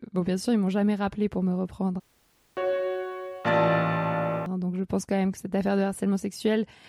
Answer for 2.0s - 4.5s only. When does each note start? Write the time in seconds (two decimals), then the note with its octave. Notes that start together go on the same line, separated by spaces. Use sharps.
2.57 F#4 C#5
3.45 A1 A#2 D5 F5 A5 A6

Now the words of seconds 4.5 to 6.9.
Hein, donc je pense quand même que cette affaire de harcèlement sexuel,